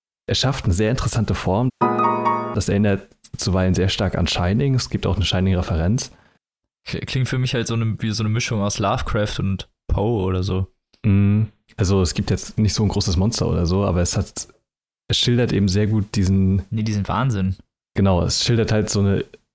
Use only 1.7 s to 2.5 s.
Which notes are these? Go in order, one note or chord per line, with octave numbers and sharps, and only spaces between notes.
A#2 G#3 B3 B5 D#6
D#6
A#5 C#6
A#5 C#6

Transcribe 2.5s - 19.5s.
Das erinnert zuweilen sehr stark an Shining. Es gibt auch eine Shining-Referenz. Klingt für mich halt so eine, wie so eine Mischung aus Lovecraft und Poe oder so. Mm, Also es gibt jetzt nicht so ein großes Monster oder so, aber es hat, es schildert eben sehr gut diesen, Nee, die sind Wahnsinn. genau, es schildert halt so eine